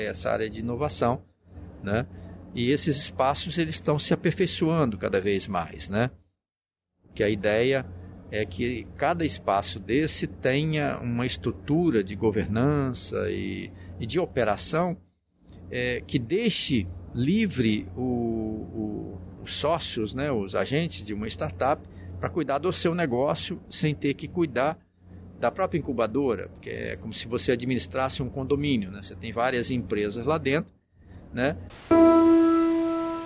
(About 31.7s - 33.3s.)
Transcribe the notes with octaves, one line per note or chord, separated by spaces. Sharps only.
E4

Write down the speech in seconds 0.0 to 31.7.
essa área de inovação né? E esses espaços eles estão se aperfeiçoando cada vez mais, né? Que a ideia é que cada espaço desse tenha uma estrutura de governança e, e de operação é, que deixe livre o, o, os sócios, né, os agentes de uma startup, para cuidar do seu negócio sem ter que cuidar da própria incubadora, porque é como se você administrasse um condomínio, né? Você tem várias empresas lá dentro né?